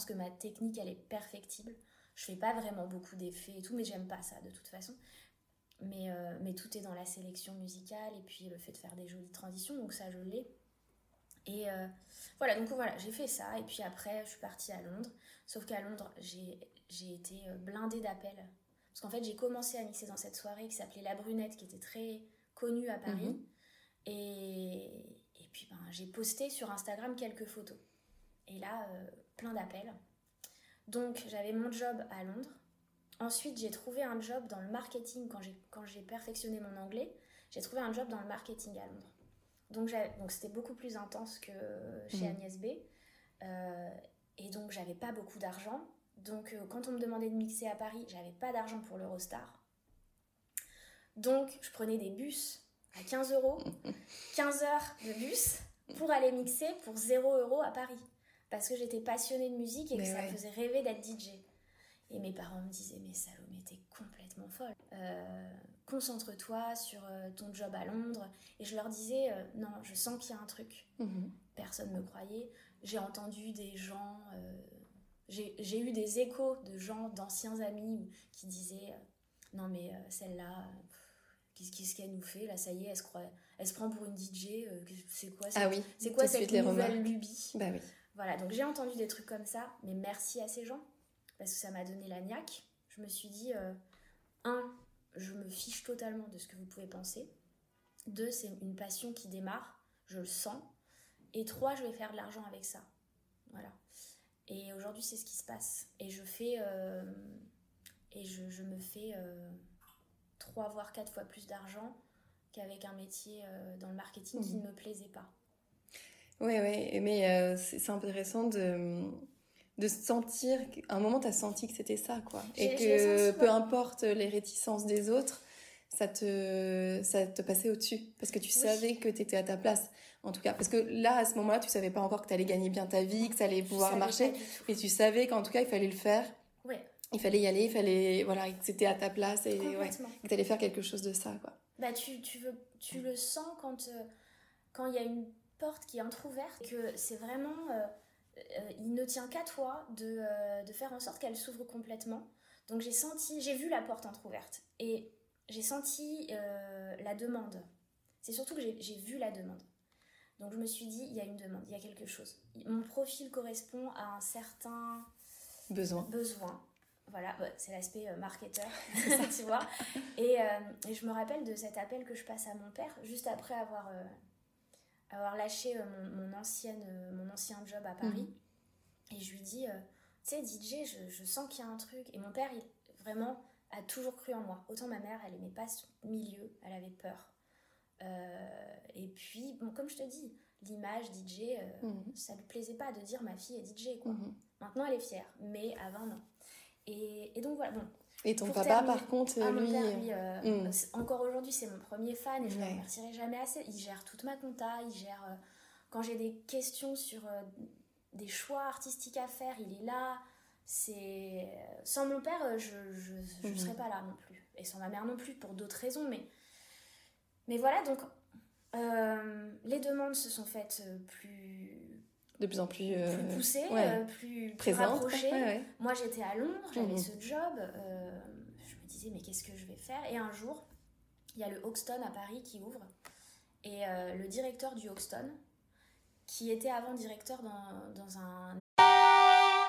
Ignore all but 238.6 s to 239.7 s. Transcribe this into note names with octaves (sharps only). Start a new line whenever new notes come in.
G4 F#5 A#5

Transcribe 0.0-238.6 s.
que ma technique, elle est perfectible. Je fais pas vraiment beaucoup d'effets et tout, mais j'aime pas ça de toute façon. Mais, mais tout est dans la sélection musicale et puis le fait de faire des jolies transitions, donc ça je l'ai. Et voilà, donc voilà, j'ai fait ça. Et puis après, je suis partie à Londres. Sauf qu'à Londres, j'ai été blindée d'appels parce qu'en fait, j'ai commencé à mixer dans cette soirée qui s'appelait La Brunette, qui était très connue à Paris. Mhm. Et, et, puis, ben, j'ai posté sur Instagram quelques photos. Et là, euh, plein d'appels. Donc, j'avais mon job à Londres. Ensuite, j'ai trouvé un job dans le marketing quand j'ai, perfectionné mon anglais. J'ai trouvé un job dans le marketing à Londres. Donc, donc c'était beaucoup plus intense que chez mhm. Agnès B. Euh, et donc, j'avais pas beaucoup d'argent. Donc, euh, quand on me demandait de mixer à Paris, j'avais pas d'argent pour l'Eurostar. Donc, je prenais des bus à 15 euros, 15 heures de bus pour aller mixer pour 0 euros à Paris. Parce que j'étais passionnée de musique et que ça me faisait rêver d'être DJ. Et mes parents me disaient, mais Salomé, t'es complètement folle. Euh, concentre-toi sur euh, ton job à Londres. Et je leur disais, non, je sens qu'il y a un truc. Mhm. Personne ne me croyait. J'ai entendu des gens j'ai eu des échos de gens, d'anciens amis qui disaient euh, Non, mais euh, celle-là, qu'est-ce qu'elle nous fait Là, ça y est, elle se, croit, elle se prend pour une DJ. Euh, c'est quoi, ah oui, c'est quoi cette nouvelle lubie? Bah oui. Voilà, donc j'ai entendu des trucs comme ça, mais merci à ces gens, parce que ça m'a donné la niaque. Je me suis dit Un, je me fiche totalement de ce que vous pouvez penser. Deux, c'est une passion qui démarre, je le sens. Et trois, je vais faire de l'argent avec ça. Voilà. Et aujourd'hui, c'est ce qui se passe. Et je fais. Euh, et je, je, me fais euh, trois voire quatre fois plus d'argent qu'avec un métier euh, dans le marketing qui mhm. ne me plaisait pas. Oui, oui, mais c'est intéressant de, de sentir. À un moment, tu as senti que c'était ça, quoi. Et que peu importe les réticences des autres, ça te, ça te passait au-dessus. Parce que tu savais que tu étais à ta place en tout cas. Parce que là, à ce moment-là, tu savais pas encore que tu allais gagner bien ta vie, que ça allait pouvoir marcher, mais tu savais qu'en tout cas, il fallait le faire. Ouais. Il fallait y aller, il fallait, voilà, que c'était à ta place et ouais, que tu allais faire quelque chose de ça, quoi. Bah, tu, tu, veux, tu le sens quand euh, quand il y a une porte qui est entrouverte, que c'est vraiment, euh, euh, il ne tient qu'à toi de, de faire en sorte qu'elle s'ouvre complètement. Donc j'ai senti, j'ai vu la porte entrouverte et j'ai senti la demande. C'est surtout que j'ai vu la demande. Donc je me suis dit, il y a une demande, il y a quelque chose. Mon profil correspond à un certain besoin. besoin. Voilà, c'est l'aspect euh, marketeur, tu vois. Et, euh, et, je me rappelle de cet appel que je passe à mon père, juste après avoir, euh, avoir lâché mon, ancienne, mon ancien job à Paris. Mhm. Et je lui dis, tu sais, DJ, je, je sens qu'il y a un truc. Et mon père, il vraiment a toujours cru en moi. Autant ma mère, elle aimait pas ce milieu, elle avait peur. Euh, et puis, bon, comme je te dis, l'image DJ, euh, mhm. ça lui plaisait pas de dire ma fille est DJ, quoi. Mhm. Maintenant, elle est fière, mais avant, non. Et, et donc, voilà, bon. Et ton papa, par contre, ah, lui... Euh, mhm. encore aujourd'hui, c'est mon premier fan et je ne le remercierai jamais assez. Il gère toute ma compta, il gère... quand j'ai des questions sur des choix artistiques à faire, il est là. C'est... Sans mon père, je ne serais pas là non plus. Et sans ma mère non plus, pour d'autres raisons, mais mais voilà, donc euh, les demandes se sont faites euh, plus de plus en plus, euh, plus poussées, plus, plus rapprochées. Moi, j'étais à Londres, j'avais mhm. ce job. je me disais, mais qu'est-ce que je vais faire? Et un jour, il y a le Hoxton à Paris qui ouvre. Et le directeur du Hoxton, qui était avant directeur dans, dans, un